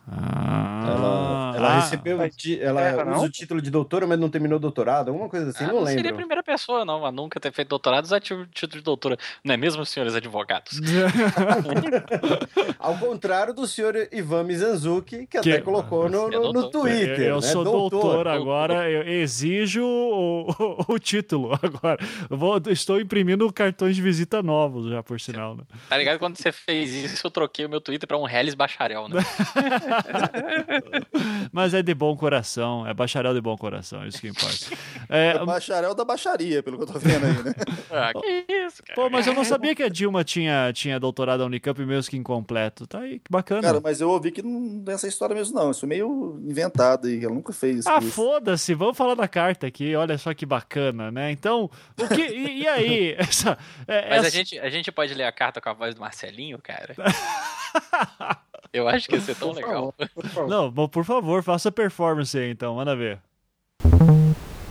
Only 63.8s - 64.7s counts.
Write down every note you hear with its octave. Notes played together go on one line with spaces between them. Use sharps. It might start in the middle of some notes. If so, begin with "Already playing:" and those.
E2
F2
E3
D#3